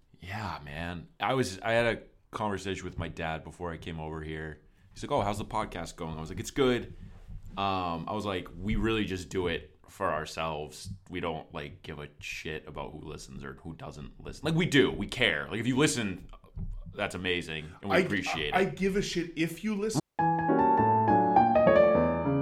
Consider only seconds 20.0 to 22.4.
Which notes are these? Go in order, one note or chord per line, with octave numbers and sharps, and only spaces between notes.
E3 G#5
G#5
G3 A#3 C#4 F#4
A5
A2 A5
F#3 A3 D4 F4 G#5
A#2 G5
D#5
F3 A3 C#5
D5
E2
C#3